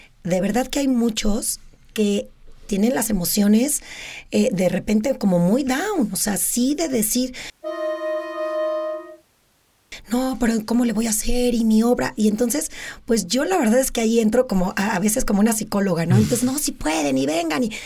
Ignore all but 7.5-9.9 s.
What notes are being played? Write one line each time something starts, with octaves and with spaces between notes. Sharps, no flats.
E4 F4 D#5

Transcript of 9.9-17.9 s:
no, pero ¿cómo le voy a hacer? Y mi obra. Y entonces, pues yo la verdad es que ahí entro como a, veces como una psicóloga, ¿no? Entonces, no, si pueden y vengan. Y